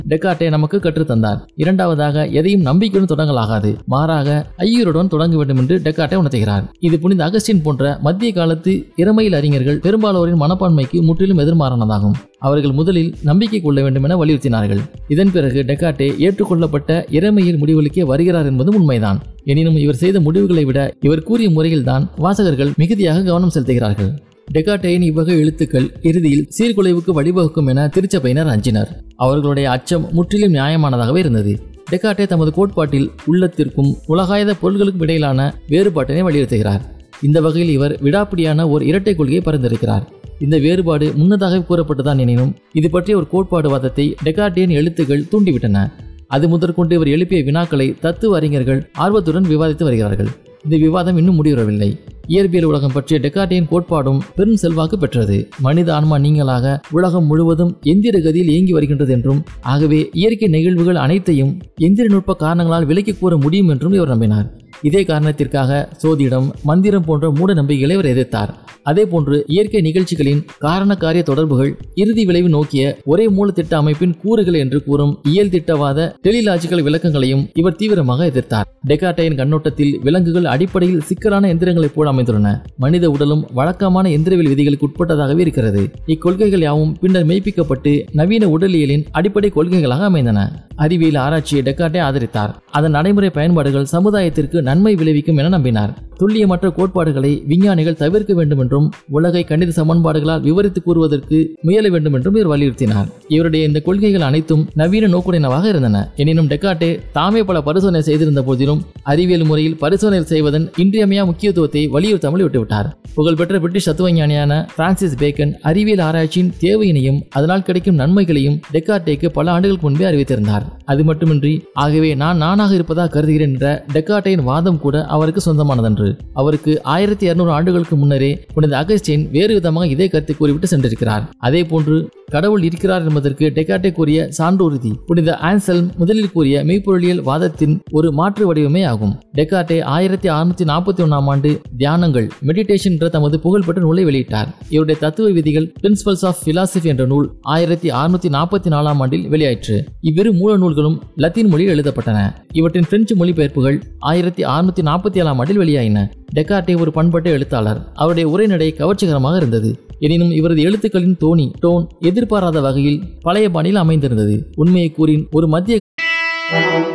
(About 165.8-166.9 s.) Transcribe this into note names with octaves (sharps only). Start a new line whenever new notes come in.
E4
E3 G3
F#3
E3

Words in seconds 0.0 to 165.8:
டெக்காட்டே நமக்கு கற்றுத்தந்தார் இரண்டாவதாக எதையும் நம்பிக்கையுடன் தொடங்கலாகாது. மாறாக ஐயருடன் தொடங்க வேண்டும் என்று டெக்காட்டே உணர்த்துகிறார். இது புனித அகஸ்டின் போன்ற மத்திய காலத்து இறமையில் அறிஞர்கள் பெரும்பாலோரின் மனப்பான்மைக்கு முற்றிலும் எதிர்மாறானதாகும். அவர்கள் முதலில் நம்பிக்கை கொள்ள வேண்டும் என வலியுறுத்தினார்கள். இதன் பிறகு டெக்காட்டே ஏற்றுக்கொள்ளப்பட்ட இறைமையில் முடிவுகளுக்கே வருகிறார் என்பதும் உண்மைதான். எனினும் இவர் செய்த முடிவுகளை விட இவர் கூறிய முறையில்தான் வாசகர்கள் மிகுதியாக கவனம் செலுத்துகிறார்கள். டெகாட்டேயின் இவ்வகை எழுத்துக்கள் இறுதியில் சீர்குலைவுக்கு வழிவகுக்கும் என திருச்சபையினர் அஞ்சினர். அவர்களுடைய அச்சம் முற்றிலும் நியாயமானதாகவே இருந்தது. டெக்காட்டே தமது கோட்பாட்டில் உள்ளத்திற்கும் உலகாயத பொருள்களுக்கும் இடையிலான வேறுபாட்டினை வலியுறுத்துகிறார். இந்த வகையில் இவர் விடாப்பிடியான ஒரு இரட்டை கொள்கையை பரிந்துரைக்கிறார். இந்த வேறுபாடு முன்னதாக கூறப்பட்டுதான் எனினும் இது பற்றிய ஒரு கோட்பாடு வாதத்தை டெகார்டியன் எழுத்துக்கள் தூண்டிவிட்டன. அது முதற்கொண்டு இவர் எழுப்பிய வினாக்களை தத்துவ அறிஞர்கள் ஆர்வத்துடன் விவாதித்து வருகிறார்கள். இந்த விவாதம் இன்னும் முடிவுறவில்லை. இயற்பியல் உலகம் பற்றிய டெக்கார்டியின் கோட்பாடும் பெரும் செல்வாக்கு பெற்றது. மனித ஆன்மா நீங்களாக உலகம் முழுவதும் எந்திர கதியில் இயங்கி வருகின்றது என்றும் ஆகவே இயற்கை நிகழ்வுகள் அனைத்தையும் எந்திர நுட்ப காரணங்களால் விலக்கி கூற முடியும் என்றும் இவர் நம்பினார். இதே காரணத்திற்காக சோதிடம் மந்திரம் போன்ற மூட நம்பிக்கைகளை இவர் எதிர்த்தார். அதேபோன்று இயற்கை நிகழ்ச்சிகளின் காரண காரிய தொடர்புகள் இறுதி விளைவு நோக்கிய ஒரே மூல திட்ட அமைப்பின் கூறுகள் என்று கூறும் இயல் திட்டவாத டெலிலாஜிக்கல் விளக்கங்களையும் இவர் தீவிரமாக எதிர்த்தார். டெகாட்டையின் கண்ணோட்டத்தில் விலங்குகள் அடிப்படையில் சிக்கலான எந்திரங்களைப் போல அமைந்துள்ளன. மனித உடலும் வழக்கமான எந்திரவியல் விதிகளுக்கு உட்பட்டதாகவே இருக்கிறது. இக்கொள்கைகள் யாவும் பின்னர் மெய்ப்பிக்கப்பட்டு நவீன உடலியலின் அடிப்படை கொள்கைகளாக அமைந்தன. அறிவியல் ஆராய்ச்சியை டெக்காட்டே ஆதரித்தார். அதன் நடைமுறை பயன்பாடுகள் சமுதாயத்திற்கு நன்மை விளைவிக்கும் என நம்பினார். துல்லியமற்ற கோட்பாடுகளை விஞ்ஞானிகள் தவிர்க்க வேண்டும் என்றும் உலகை கணித சமன்பாடுகளால் விவரித்து கூறுவதற்கு முயல வேண்டும் என்றும் இவர் வலியுறுத்தினார். இவருடைய இந்த கொள்கைகள் அனைத்தும் நவீன நோக்குடையனவாக இருந்தன. எனினும் டெக்காட்டே தாமே பல பரிசோதனை செய்திருந்த போதிலும் அறிவியல் முறையில் பரிசோதனை செய்வதன் இன்றியமையா முக்கியத்துவத்தை வலியுறுத்தாமல் விட்டுவிட்டார். புகழ்பெற்ற பிரிட்டிஷ் தத்துவஞானியான பிரான்சிஸ் பேக்கன் அறிவியல் ஆராய்ச்சியின் தேவையினையும் அதனால் கிடைக்கும் நன்மைகளையும் டெக்கார்டேக்கு பல ஆண்டுகளுக்கு முன்பே அறிவித்திருந்தார். அது மட்டுமின்றி ஆகவே நான் நானாக இருப்பதாக கருதுகிறேன் என்ற டெக்கார்டேயின் வாதம் கூட அவருக்கு சொந்தமானதன்று. அவருக்கு ஆயிரத்தி இருநூறு ஆண்டுகளுக்கு முன்னரே புனித அகஸ்டின் வேறு விதமாக இதே கருத்தை கூறிவிட்டு சென்றிருக்கிறார். அதே போன்று கடவுள் இருக்கிறார் என்பதற்கு டெக்காட்டே கூறிய சான்றோறுதி புனித ஆன்செல் முதலில் கூறிய மெய்ப்பொருளியல் வாதத்தின் ஒரு மாற்று வடிவமே ஆகும். டெக்காட்டே ஆயிரத்தி அறுநூத்தி நாற்பத்தி ஒன்னாம் ஆண்டு தியானங்கள் மெடிடேஷன் என்ற தமது புகழ்பெற்ற நூலை வெளியிட்டார். இவருடைய தத்துவ விதிகள் பிரின்சிபல்ஸ் ஆஃப் பிலாசபி என்ற நூல் ஆயிரத்தி அறுநூத்தி நாற்பத்தி நாலாம் ஆண்டில் வெளியாயிற்று. இவ்விரு மூல நூல்களும் லத்தீன் மொழியில் எழுதப்பட்டன. இவற்றின் பிரெஞ்சு மொழிபெயர்ப்புகள் ஆயிரத்தி அறுநூத்தி நாற்பத்தி ஏழாம் ஆண்டில் வெளியாயின. டெக்கார்டே ஒரு பண்பட்ட எழுத்தாளர். அவருடைய உரைநடை கவர்ச்சிகரமாக இருந்தது. எனினும் இவரது எழுத்துக்களின் தோணி டோன் எதிர்பாராத வகையில் பழைய பாணியில் அமைந்திருந்தது. உண்மையை கூறின் ஒரு மத்திய